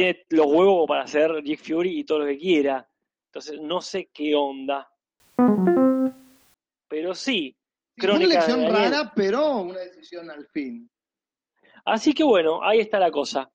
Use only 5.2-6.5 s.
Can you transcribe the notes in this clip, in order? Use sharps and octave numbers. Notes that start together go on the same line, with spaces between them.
B3
G#3
F#3
F4
C4